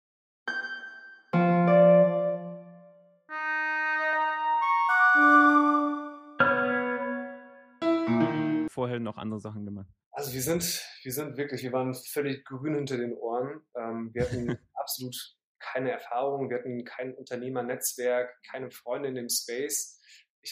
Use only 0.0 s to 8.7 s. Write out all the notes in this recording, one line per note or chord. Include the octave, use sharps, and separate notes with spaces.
G6
F3
D5
D#4
D#5
A#5
C#6
F#5 D6
D4
B3 C#5 F6
E4
A#2
D#3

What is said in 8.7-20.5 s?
vorher noch andere Sachen gemacht? Also wir sind, wir sind wirklich, wir waren völlig grün hinter den Ohren. Ähm, wir hatten absolut keine Erfahrung, wir hatten kein Unternehmernetzwerk, keine Freunde in dem Space. Ich